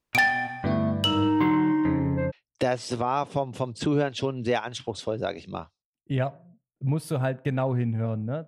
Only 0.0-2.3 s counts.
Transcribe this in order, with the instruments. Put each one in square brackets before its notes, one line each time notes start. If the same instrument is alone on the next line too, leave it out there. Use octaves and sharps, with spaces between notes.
[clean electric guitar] B2 G5 [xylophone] A6 D7
[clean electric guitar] G2 [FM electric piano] D3 B3 E4 [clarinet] A3
[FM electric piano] G#2 A#4 E6 [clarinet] D#4 [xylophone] F#7
[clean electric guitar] D3 F#3 [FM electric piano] C6
[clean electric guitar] F2 [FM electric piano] C#3
[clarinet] C5